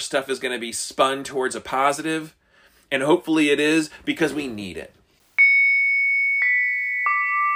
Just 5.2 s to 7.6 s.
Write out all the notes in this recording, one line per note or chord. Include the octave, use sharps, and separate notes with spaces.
C#7
B6
D6